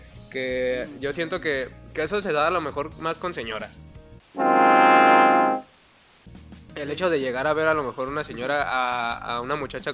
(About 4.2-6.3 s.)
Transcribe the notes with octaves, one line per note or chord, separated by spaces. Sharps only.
F#2 D#3 G#3 C4 F4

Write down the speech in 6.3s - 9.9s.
El hecho de llegar a ver a lo mejor una señora, a, a una muchacha